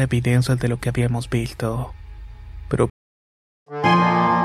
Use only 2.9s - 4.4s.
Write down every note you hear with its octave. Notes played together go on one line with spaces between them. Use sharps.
D3
F2 F3 G#5 C6
A#2 A#3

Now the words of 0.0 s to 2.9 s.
evidencias de lo que habíamos visto. Pero